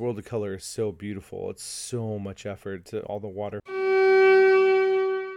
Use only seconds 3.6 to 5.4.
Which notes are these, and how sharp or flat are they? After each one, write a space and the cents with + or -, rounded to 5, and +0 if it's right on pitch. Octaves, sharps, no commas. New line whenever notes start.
G4 -45